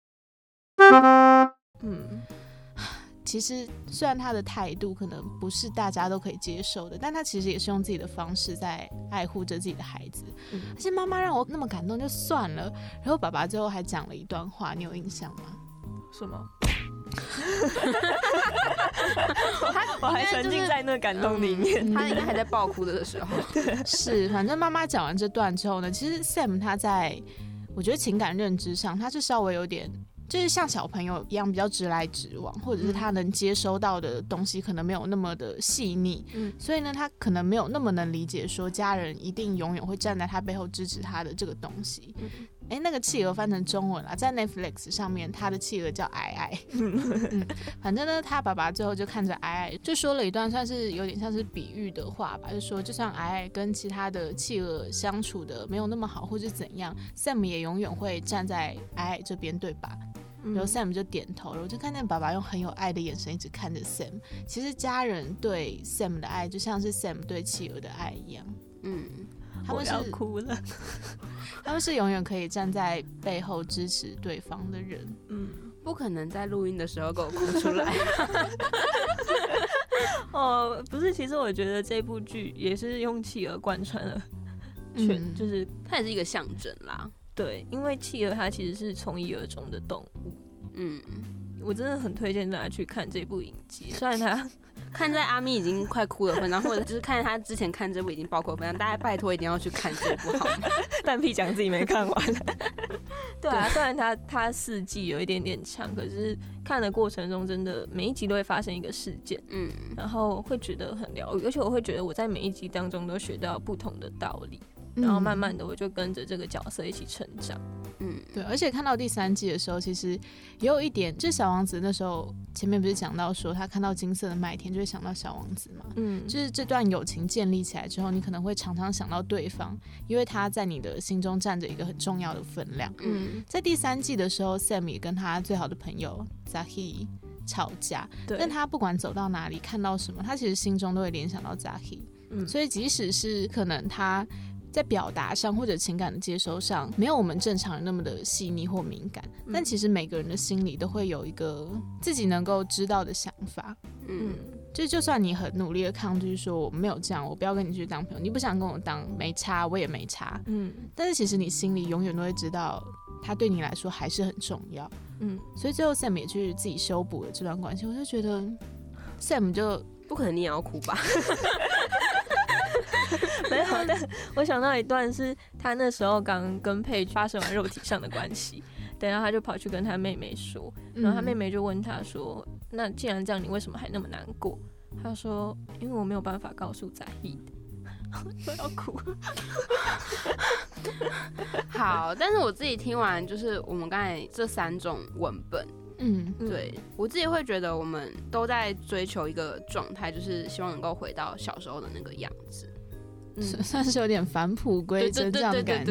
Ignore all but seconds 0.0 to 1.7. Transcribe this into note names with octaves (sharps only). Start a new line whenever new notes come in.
G4
C4
C4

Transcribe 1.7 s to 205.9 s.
嗯，其实虽然她的态度可能不是大家都可以接受的，但她其实也是用自己的方式在爱护着自己的孩子。而且妈妈让我那么感动就算了，然后爸爸最后还讲了一段话，你有印象吗？什么？我还沉浸在那感动里面，他应该还在爆哭的时候。是，反正妈妈讲完这段之后呢，其实 Sam 他在 我觉得情感认知上，他是稍微有点。就是像小朋友一样比较直来直往，或者是他能接收到的东西可能没有那么的细腻，嗯，所以呢，他可能没有那么能理解说家人一定永远会站在他背后支持他的这个东西。哎，那个企鹅翻成中文了，在 Netflix 上面，他的企鹅叫矮矮。嗯，反正呢，他爸爸最后就看着矮矮，就说了一段算是有点像是比喻的话吧，就说就算矮矮跟其他的企鹅相处的没有那么好，或是怎样，Sam 也永远会站在矮矮这边，对吧？然后 Sam 就点头了，我就看见爸爸用很有爱的眼神一直看着 Sam。其实家人对 Sam 的爱就像是 Sam 对企鹅的爱一样。嗯，他们是哭了，他们是永远可以站在背后支持对方的人。嗯，不可能在录音的时候给我哭出来。哦，不是，其实我觉得这部剧也是用企鹅贯穿了，全就是它也是一个象征啦。对，因为企鹅它其实是从一而终的动物。嗯，我真的很推荐大家去看这部影集。虽然他看在阿咪已经快哭了份上，或者就是看他之前看这部已经爆哭份上，大家拜托一定要去看这部好吗？但屁讲自己没看完。对啊，虽然他他四季有一点点长，可是看的过程中真的每一集都会发生一个事件，嗯，然后会觉得很疗愈，而且我会觉得我在每一集当中都学到不同的道理。然后慢慢的，我就跟着这个角色一起成长。嗯，对。而且看到第三季的时候，其实也有一点，就是小王子那时候前面不是讲到说，他看到金色的麦田就会想到小王子嘛。嗯，就是这段友情建立起来之后，你可能会常常想到对方，因为他在你的心中占着一个很重要的分量。嗯，在第三季的时候，Sam 也跟他最好的朋友 Zahi 吵架，但他不管走到哪里，看到什么，他其实心中都会联想到 Zahi。嗯，所以即使是可能他。在表达上或者情感的接收上，没有我们正常人那么的细腻或敏感。但其实每个人的心里都会有一个自己能够知道的想法。嗯，就就算你很努力的抗拒，说我没有这样，我不要跟你去当朋友，你不想跟我当，没差，我也没差。嗯，但是其实你心里永远都会知道，他对你来说还是很重要。嗯，所以最后 Sam 也去自己修补了这段关系。我就觉得 Sam 就不可能你也要哭吧。没有，但我想到一段是他那时候刚跟佩发生完肉体上的关系，等下他就跑去跟他妹妹说，嗯然后他妹妹就问他说：“那既然这样，你为什么还那么难过？”他说：“因为我没有办法告诉在意的。”我要哭。好，但是我自己听完就是我们刚才这三种文本，嗯，嗯对我自己会觉得我们都在追求一个状态，就是希望能够回到小时候的那个样子。嗯算算是有点返璞归真这对对对样的感觉。